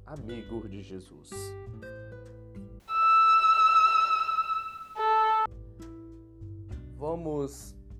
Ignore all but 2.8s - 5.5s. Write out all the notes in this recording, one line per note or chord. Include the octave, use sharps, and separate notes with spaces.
E6
A4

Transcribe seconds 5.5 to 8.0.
Vamos